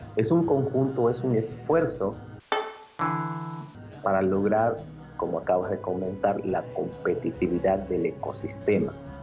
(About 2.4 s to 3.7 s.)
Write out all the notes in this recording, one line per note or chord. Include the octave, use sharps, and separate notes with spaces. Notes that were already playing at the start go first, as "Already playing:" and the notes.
A4
D3 E3